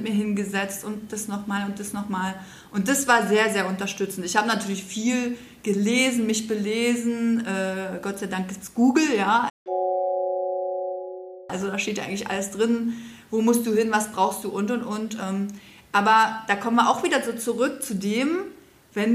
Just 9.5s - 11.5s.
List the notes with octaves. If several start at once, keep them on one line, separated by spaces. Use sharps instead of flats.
F#4 C5 C#5 F#5 G#5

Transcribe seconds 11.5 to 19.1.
Also da steht ja eigentlich alles drin. Wo musst du hin, was brauchst du und und und. Ähm, aber da kommen wir auch wieder so zurück zu dem, wenn